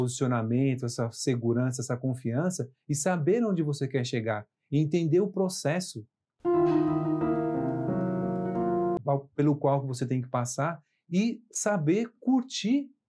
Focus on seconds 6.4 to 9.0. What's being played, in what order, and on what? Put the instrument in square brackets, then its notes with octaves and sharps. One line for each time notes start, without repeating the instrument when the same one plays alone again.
[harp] F4
[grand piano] D#3 [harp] E4
[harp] D#4
[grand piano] D#3 [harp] E4
[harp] D#4
[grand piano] A#3 [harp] E4
[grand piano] C3
F#3
A#3
[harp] F#4
[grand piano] A#3 [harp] F4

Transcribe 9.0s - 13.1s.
pelo qual você tem que passar e saber curtir